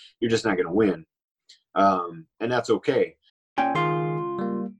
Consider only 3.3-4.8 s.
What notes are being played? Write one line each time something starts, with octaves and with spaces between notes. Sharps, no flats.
A#2 C#4 G5 G#5
C#2 D#3 F4 G#4 C6
G3 A#3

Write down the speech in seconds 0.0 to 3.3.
you're just not going to win. Um, and that's okay